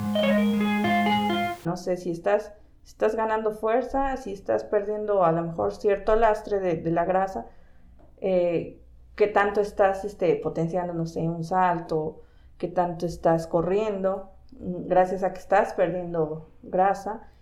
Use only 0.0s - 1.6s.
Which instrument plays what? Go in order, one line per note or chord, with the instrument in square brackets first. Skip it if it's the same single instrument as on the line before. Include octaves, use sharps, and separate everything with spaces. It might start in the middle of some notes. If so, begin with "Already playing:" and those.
Already playing: [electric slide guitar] G#2
D#5
G#3 C#5
D#5
A#4
G#3
G#4
G#2 F4
G#4
G#2
F4